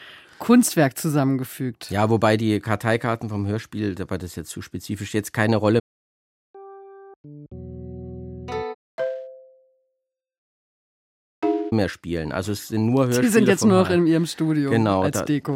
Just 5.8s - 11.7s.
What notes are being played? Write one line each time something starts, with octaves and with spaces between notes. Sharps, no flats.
G4
D3
E2 B2 F#3
B3 A4
C5 E5
D#4 E4 G#4 F5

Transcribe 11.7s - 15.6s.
mehr spielen. Also es sind nur Hörspiele. Die sind jetzt nur noch in ihrem Studio genau, als Deko.